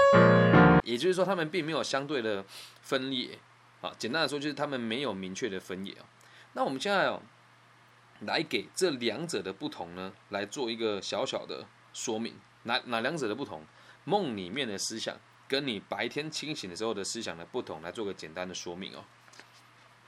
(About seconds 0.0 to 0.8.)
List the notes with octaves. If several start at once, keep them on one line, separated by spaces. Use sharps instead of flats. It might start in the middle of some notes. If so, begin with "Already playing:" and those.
Already playing: C#5
A#2 F3 G#3
D#2 D3 F3 A#3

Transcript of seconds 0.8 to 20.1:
也就是说，他们并没有相对的分裂啊。简单的说，就是他们没有明确的分野哦。那我们现在哦，来给这两者的不同呢，来做一个小小的说明。哪哪两者的不同？梦里面的思想跟你白天清醒的时候的思想的不同，来做个简单的说明哦。